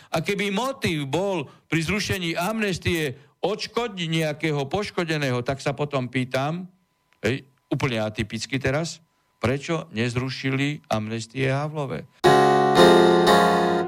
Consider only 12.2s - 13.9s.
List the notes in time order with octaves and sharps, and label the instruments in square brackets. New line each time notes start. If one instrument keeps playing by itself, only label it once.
[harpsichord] C#2 C#3 G#3 [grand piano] F#4
[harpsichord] F2 C3 F3 G#3 C4 [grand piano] F4
[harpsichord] F#2 F3 G#3 C#4